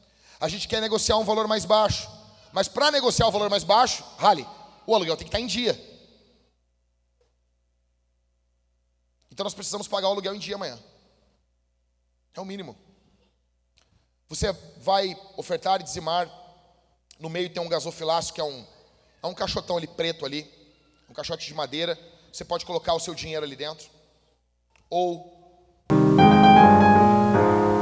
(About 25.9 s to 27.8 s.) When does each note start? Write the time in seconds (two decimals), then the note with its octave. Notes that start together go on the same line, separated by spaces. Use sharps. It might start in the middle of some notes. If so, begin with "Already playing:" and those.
Already playing: C3 D#3 G3
26.18 F2 D#3 G#3 G5
26.31 G5
26.43 G5
26.56 G2 F3 G#3 G#5
26.80 G#5
26.95 A#2 G#3
27.34 G#2 F3 G#3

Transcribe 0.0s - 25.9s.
A gente quer negociar um valor mais baixo, mas para negociar o valor mais baixo, Rale, o aluguel tem que estar em dia. Então nós precisamos pagar o aluguel em dia amanhã. É o mínimo. Você vai ofertar e dizimar. No meio tem um gasofilácio, que é um, é um caixotão ali preto ali. Um caixote de madeira. Você pode colocar o seu dinheiro ali dentro. Ou